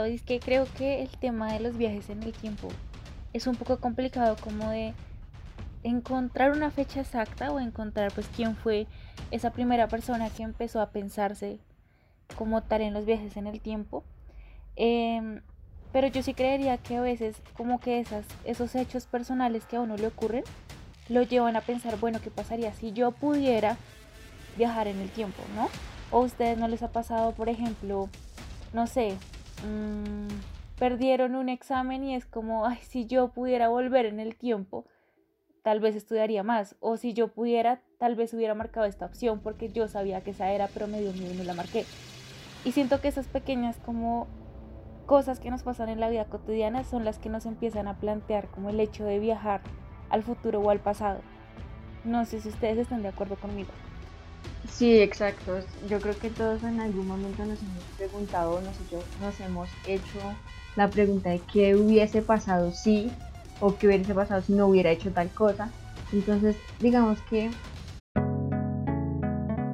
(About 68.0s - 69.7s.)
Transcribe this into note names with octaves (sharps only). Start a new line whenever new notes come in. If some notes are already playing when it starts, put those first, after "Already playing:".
F#2 C#3 G#3 B3
G#3 B3
E2 C#3 A3 C#4
G#3 B3
A3
C#3 G#3 B3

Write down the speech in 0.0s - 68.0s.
Es que creo que el tema de los viajes en el tiempo es un poco complicado como de encontrar una fecha exacta o encontrar pues quién fue esa primera persona que empezó a pensarse como tal en los viajes en el tiempo. Em, pero yo sí creería que a veces como que esas, esos hechos personales que a uno le ocurren lo llevan a pensar, bueno, ¿qué pasaría si yo pudiera viajar en el tiempo, ¿no? O a ustedes no les ha pasado, por ejemplo, no sé, mmm, perdieron un examen y es como, ay, si yo pudiera volver en el tiempo, tal vez estudiaría más. O si yo pudiera, tal vez hubiera marcado esta opción porque yo sabía que esa era, pero medio mío y no la marqué. Y siento que esas pequeñas como cosas que nos pasan en la vida cotidiana son las que nos empiezan a plantear como el hecho de viajar al futuro o al pasado. No sé si ustedes están de acuerdo conmigo. Sí, exacto. Yo creo que todos en algún momento nos hemos preguntado, nosotros nos hemos hecho la pregunta de qué hubiese pasado si o qué hubiese pasado si no hubiera hecho tal cosa. Entonces, digamos que eh,